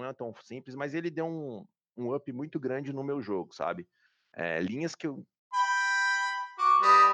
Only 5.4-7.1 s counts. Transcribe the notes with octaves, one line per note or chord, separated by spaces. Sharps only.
G5 B5
F#4 D6
G3 B4 D#5